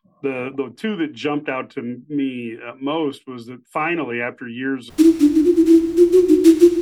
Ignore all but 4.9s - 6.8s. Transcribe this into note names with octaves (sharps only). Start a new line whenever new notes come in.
D#4
E4
D4
D#4
F4
E4
E4
F4
F#4
D#4
E4
F4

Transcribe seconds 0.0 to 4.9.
The the two that jumped out to me uh, most was that finally, after years